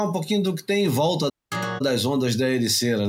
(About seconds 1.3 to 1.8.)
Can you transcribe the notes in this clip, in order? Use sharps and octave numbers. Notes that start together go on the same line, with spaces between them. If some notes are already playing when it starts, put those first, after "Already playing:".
A#2 F#3 G#4
F#4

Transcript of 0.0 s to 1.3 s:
um pouquinho do que tem em volta